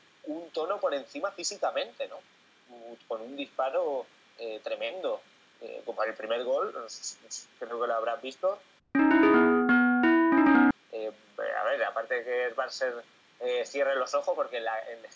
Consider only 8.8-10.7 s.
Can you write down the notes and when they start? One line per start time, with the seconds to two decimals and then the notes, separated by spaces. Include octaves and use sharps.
8.95 C#4
8.99 D#4
9.11 E4
9.23 G#4
9.34 B3
9.69 B3
10.03 E4
10.32 C#4
10.38 D#4
10.46 C#4
10.54 B3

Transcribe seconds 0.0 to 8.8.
un tono por encima físicamente, ¿no? Con un disparo eh, tremendo. como el primer gol, creo que lo habrás visto.